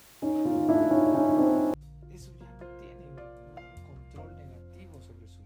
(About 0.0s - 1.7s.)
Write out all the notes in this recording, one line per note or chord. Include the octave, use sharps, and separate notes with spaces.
C#4 D#4
D#4 F4
D4 E4
C#4 D#4
C#4 D#4
C4 D4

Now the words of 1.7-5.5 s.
eso ya no tiene un control negativo sobre su